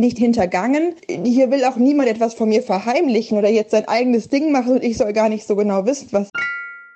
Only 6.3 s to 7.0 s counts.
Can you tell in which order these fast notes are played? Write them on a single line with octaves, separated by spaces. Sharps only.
F6 C#7 B6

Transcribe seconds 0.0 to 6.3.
nicht hintergangen. Hier will auch niemand etwas von mir verheimlichen oder jetzt sein eigenes Ding machen und ich soll gar nicht so genau wissen, was